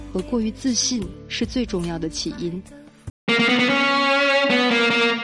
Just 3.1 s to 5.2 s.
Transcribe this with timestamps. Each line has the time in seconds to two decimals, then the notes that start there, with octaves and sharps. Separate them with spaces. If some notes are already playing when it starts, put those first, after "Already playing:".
3.29 A#3
3.39 A#3
3.49 B3
3.59 B3
3.69 C#4
4.50 B3
4.71 A#3
4.90 A#3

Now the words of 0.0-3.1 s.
和过于自信是最重要的起因。